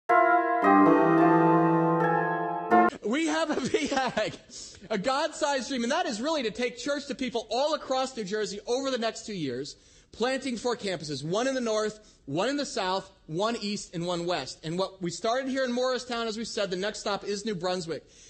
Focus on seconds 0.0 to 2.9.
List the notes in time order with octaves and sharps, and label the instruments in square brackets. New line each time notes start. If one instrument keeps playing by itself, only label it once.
[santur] E4 F4 A#4
[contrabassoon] G2 [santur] G4 D#5 C6
[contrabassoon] E3 [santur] A3
[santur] F3 A5
A4 G#5
[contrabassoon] A2 [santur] F4 A4 A#4